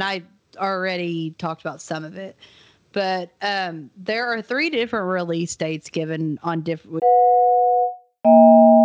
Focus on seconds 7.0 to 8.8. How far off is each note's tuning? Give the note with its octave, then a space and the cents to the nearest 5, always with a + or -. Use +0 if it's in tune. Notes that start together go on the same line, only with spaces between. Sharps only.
B4 +0 F#5 -30
A#3 +0 D#5 +45 G5 +45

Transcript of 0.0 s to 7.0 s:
I already talked about some of it. But um, there are three different release dates given on different